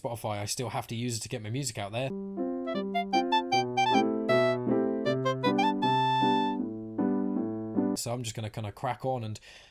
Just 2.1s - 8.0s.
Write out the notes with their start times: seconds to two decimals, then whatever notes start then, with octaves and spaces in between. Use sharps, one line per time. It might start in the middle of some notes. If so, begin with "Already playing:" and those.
Already playing: G3
2.37 C4 F4
2.67 E5
2.74 G3 D5
2.95 F5
3.13 C4 F4 G5
3.32 A5
3.52 B2 G5
3.78 G5
3.86 A5
3.90 A3 C4 E4 G4 G5
4.29 B2 E5
4.67 A3 C4 E4 G4
5.06 C3 D5
5.25 C5
5.44 G3 B3 D4 G4 B4
5.58 G5
5.63 A5
5.83 C3 A5
6.21 G3 B3 D4 G4
6.59 A2
6.98 G3 B3 D4
7.36 A2
7.75 G3 B3 D4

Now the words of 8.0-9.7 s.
So I'm just going to kind of crack on and